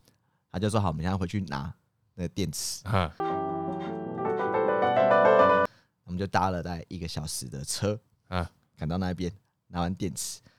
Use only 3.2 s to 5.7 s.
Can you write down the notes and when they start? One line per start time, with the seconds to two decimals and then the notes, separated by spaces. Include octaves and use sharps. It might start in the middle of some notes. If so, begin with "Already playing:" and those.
Already playing: E3 G4
3.30 F#2
3.48 E3
3.68 F#3
3.87 A3
4.05 B2
4.18 G4
4.25 G3 F#4 A4
4.39 G4 B4
4.45 A2
4.54 A4 C5
4.63 G3
4.68 B4 D5
4.82 B2 D5 F#5
4.96 G3 C5 E5
5.10 B4 D5
5.20 G3 A4 C5
5.39 F#2 B4 D5
5.49 B4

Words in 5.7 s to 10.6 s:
我们就搭了大概一个小时的车啊，赶到那边拿完电池，